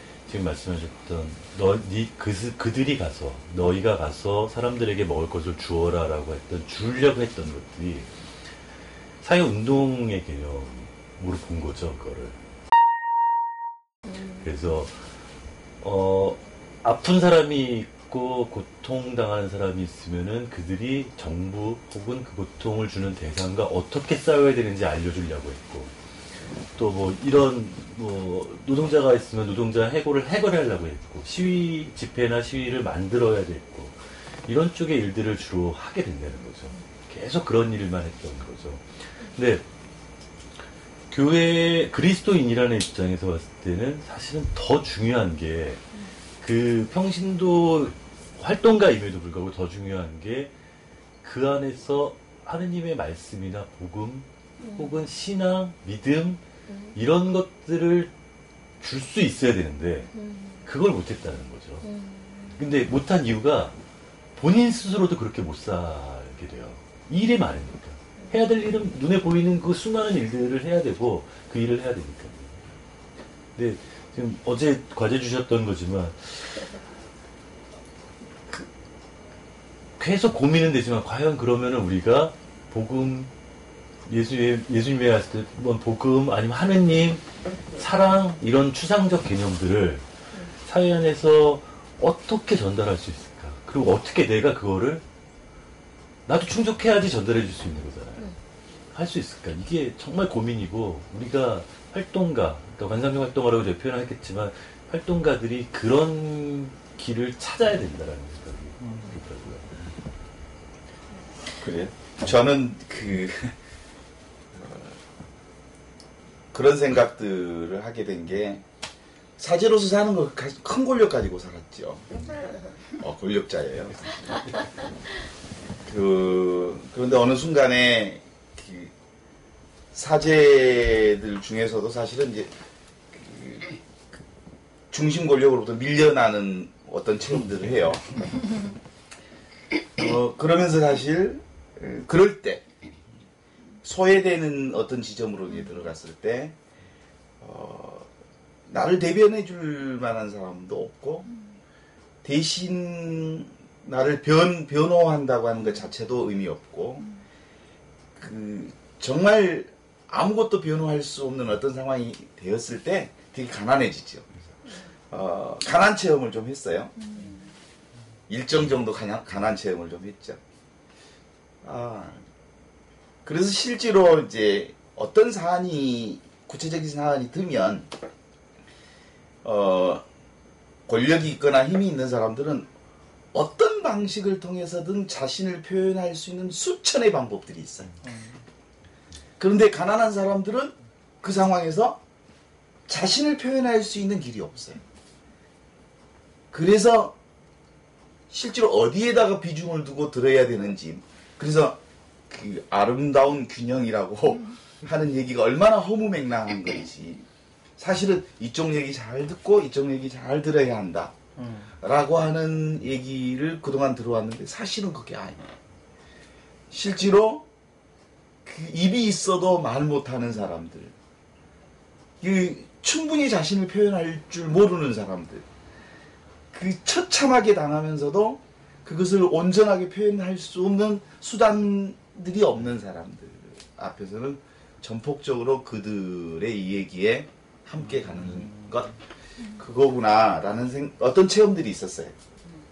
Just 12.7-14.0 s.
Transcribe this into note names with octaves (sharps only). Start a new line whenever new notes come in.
A#5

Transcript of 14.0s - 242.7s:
그래서 어 아픈 사람이 있고 고통당하는 사람이 있으면은 그들이 정부 혹은 그 고통을 주는 대상과 어떻게 싸워야 되는지 알려주려고 했고 또 뭐 이런 뭐 노동자가 있으면 노동자 해고를 해결하려고 했고 시위 집회나 시위를 만들어야 됐고 이런 쪽의 일들을 주로 하게 된다는 거죠. 계속 그런 일만 했던 거죠. 근데 교회 그리스도인이라는 입장에서 봤을 때는 사실은 더 중요한 게 그 평신도 활동가임에도 불구하고 더 중요한 게 그 안에서 하느님의 말씀이나 복음 혹은 신앙, 믿음 이런 것들을 줄 수 있어야 되는데 그걸 못했다는 거죠. 근데 못한 이유가 본인 스스로도 그렇게 못 살게 돼요. 일이 많으니까. 해야 될 일은 눈에 보이는 그 수많은 일들을 해야 되고 그 일을 해야 되니까. 근데 지금 어제 과제 주셨던 거지만 그- 계속 고민은 되지만 과연 그러면은 우리가 복음 예수의 예수님의 왔을 때 뭐 복음 아니면 하느님 사랑 이런 추상적 개념들을 사회 안에서 어떻게 전달할 수 있을까? 그리고 어떻게 내가 그거를 나도 충족해야지 전달해 줄 수 있는 거잖아요. 할 수 있을까? 이게 정말 고민이고 우리가 활동가, 그러니까 관상용 활동가라고 제가 표현을 했겠지만 활동가들이 그런 길을 찾아야 된다라는 생각이 들더라고요. 그래. 저는 그 어, 그런 생각들을 하게 된 게 사제로서 사는 거 큰 권력 가지고 살았죠. 어, 권력자예요. 그 그런데 어느 순간에 그 사제들 중에서도 사실은 이제 그 중심 권력으로부터 밀려나는 어떤 체험들을 해요. 어, 그러면서 사실 에, 그럴 때 소외되는 어떤 지점으로 이제 들어갔을 때 어, 나를 대변해 줄 만한 사람도 없고 대신 나를 변 변호한다고 하는 것 자체도 의미 없고 그 정말 아무것도 변호할 수 없는 어떤 상황이 되었을 때 되게 가난해지죠. 어, 가난 체험을 좀 했어요. 일정 정도 가난, 가난 체험을 좀 했죠. 아, 그래서 실제로 이제 어떤 사안이, 구체적인 사안이 들면, 어, 권력이 있거나 힘이 있는 사람들은 어떤 방식을 통해서든 자신을 표현할 수 있는 수천의 방법들이 있어요. 그런데 가난한 사람들은 그 상황에서 자신을 표현할 수 있는 길이 없어요. 그래서 실제로 어디에다가 비중을 두고 들어야 되는지 그래서 그 아름다운 균형이라고 하는 얘기가 얼마나 허무맹랑한 건지. 사실은 이쪽 얘기 잘 듣고 이쪽 얘기 잘 들어야 한다. 라고 하는 얘기를 그동안 들어왔는데 사실은 그게 아니에요. 실제로 그 입이 있어도 말 못하는 사람들 그 충분히 자신을 표현할 줄 모르는 사람들 그 처참하게 당하면서도 그것을 온전하게 표현할 수 없는 수단 들이 없는 사람들 앞에서는 전폭적으로 그들의 이 얘기에 함께 가는 것 그거구나라는 생, 어떤 체험들이 있었어요.